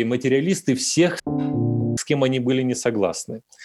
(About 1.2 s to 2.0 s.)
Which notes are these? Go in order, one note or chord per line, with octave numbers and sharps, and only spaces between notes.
D3 C4
A#2
A#2